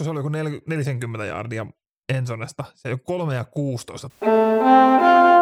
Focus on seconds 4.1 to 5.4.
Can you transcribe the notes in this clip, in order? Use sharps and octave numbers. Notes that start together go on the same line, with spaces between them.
A3
C4
F4